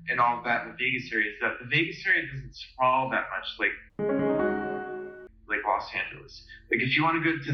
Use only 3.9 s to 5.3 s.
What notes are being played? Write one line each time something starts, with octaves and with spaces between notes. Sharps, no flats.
G#3
C#4
G#3
D#4
F#4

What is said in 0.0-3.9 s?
and all of that in the Vegas area is that the Vegas area doesn't sprawl that much like